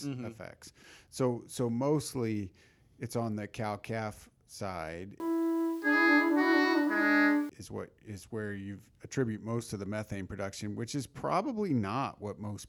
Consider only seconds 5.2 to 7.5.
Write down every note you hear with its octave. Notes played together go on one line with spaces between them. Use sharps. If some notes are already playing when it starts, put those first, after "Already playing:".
Already playing: E4
D4 G#4
E4
D4
E4
D4
F#4
E4
D4
E4
D4
G#3 E4
D4